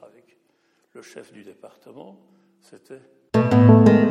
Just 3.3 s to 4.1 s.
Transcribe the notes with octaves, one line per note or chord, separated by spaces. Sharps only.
B2 A3
A2 B3
A3
D#3 G#3